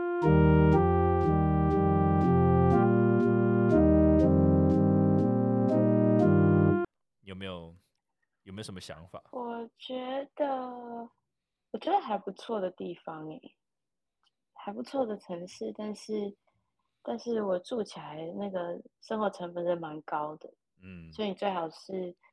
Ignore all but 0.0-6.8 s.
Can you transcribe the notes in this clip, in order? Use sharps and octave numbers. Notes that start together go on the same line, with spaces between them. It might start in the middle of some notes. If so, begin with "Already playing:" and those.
Already playing: F4
D#2 D#3 G3 A#4
F2 F3 G4
D#2 D#3 G3
F2 D#3 G3
F2 C3 F3
A#2 G3 F4
A#2 G3
D#2 D#3 G3 D#4
F2 D#3 G3 C4
G2 D#3 G3
A#2 G3
A#2 G3 D#4
G2 D#3 G3 F4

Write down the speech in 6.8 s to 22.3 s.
有没有有没有什么想法？我觉得我觉得还不错的地方诶，还不错的城市，但是但是我住起来那个生活成本是蛮高的，嗯，所以你最好是。